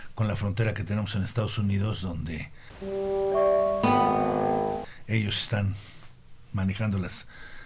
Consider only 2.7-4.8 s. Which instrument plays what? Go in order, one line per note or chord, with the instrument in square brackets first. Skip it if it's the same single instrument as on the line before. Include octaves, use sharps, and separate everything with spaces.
[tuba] G3
[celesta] D5 E5 C#6
[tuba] G#1 [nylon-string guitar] B3 [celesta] G5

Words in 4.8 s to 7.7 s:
ellos están manejando las,